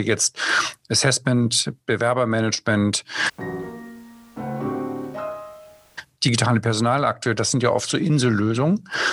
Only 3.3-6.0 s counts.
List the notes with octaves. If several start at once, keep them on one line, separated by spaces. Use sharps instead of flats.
A1 F#2 F#3 A#6
A#3
C#2 A3 C5 F#5
A2 D3 G#3 C4 F#4 G4
D#5 E5 G#5 C6 D#6 E6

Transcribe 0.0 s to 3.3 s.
jetzt Assessment, Bewerbermanagement,